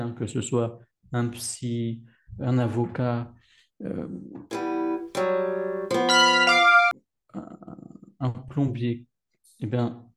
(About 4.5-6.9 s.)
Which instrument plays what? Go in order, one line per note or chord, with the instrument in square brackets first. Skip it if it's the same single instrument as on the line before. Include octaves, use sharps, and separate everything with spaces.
[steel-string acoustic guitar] E3 G3 B3
F#3 G3
F3 B3
[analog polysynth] B5 F6 B6
F5 D6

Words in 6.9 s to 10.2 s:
un, un plombier, eh bien,